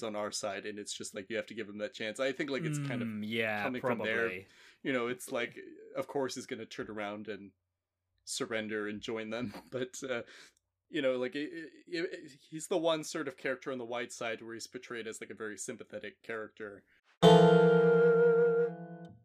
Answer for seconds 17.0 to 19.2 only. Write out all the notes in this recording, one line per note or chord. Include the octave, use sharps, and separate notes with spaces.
E3 F3 A4 A#4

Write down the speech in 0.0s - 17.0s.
on our side and it's just like you have to give him that chance i think like it's kind of Mm, yeah, coming from there. you know it's like of course he's going to turn around and surrender and join them but uh you know, like it, it, it, he's the one sort of character on the white side where he's portrayed as like a very sympathetic character.